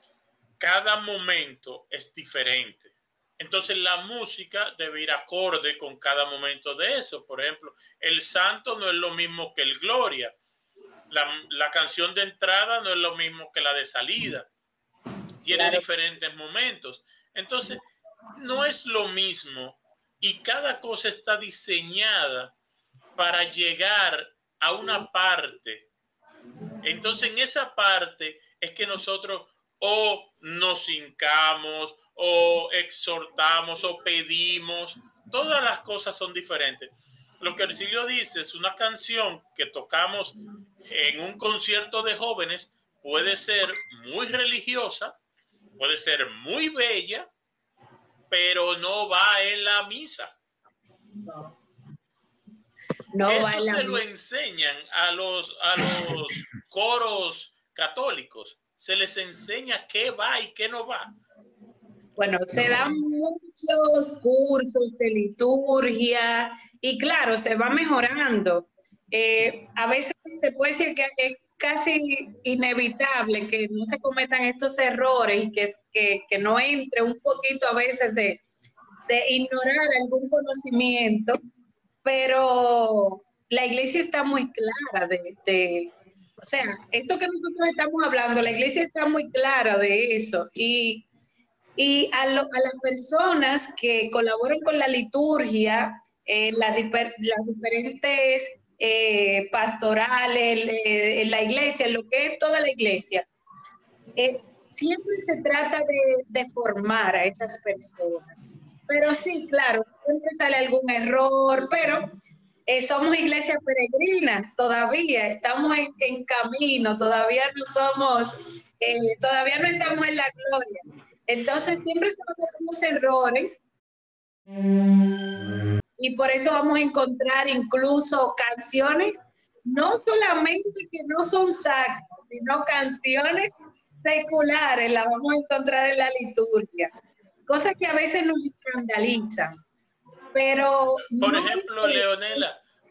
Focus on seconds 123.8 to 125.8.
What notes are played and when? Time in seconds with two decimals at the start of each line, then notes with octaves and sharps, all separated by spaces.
124.45 G3
124.98 G6
125.34 G#2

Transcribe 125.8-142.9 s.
y por eso vamos a encontrar incluso canciones, no solamente que no son sacras, sino canciones seculares, las vamos a encontrar en la liturgia, cosas que a veces nos escandalizan. Pero. Por ejemplo, Leonela,